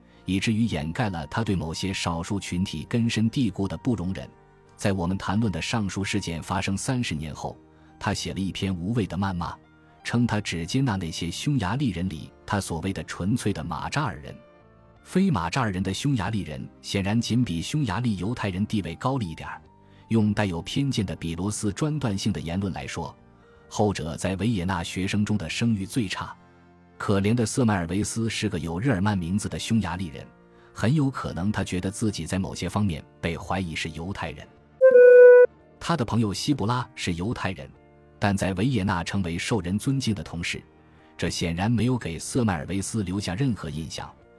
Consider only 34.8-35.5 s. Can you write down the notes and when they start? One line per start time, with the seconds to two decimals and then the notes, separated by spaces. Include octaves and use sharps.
34.81 C5
34.92 B4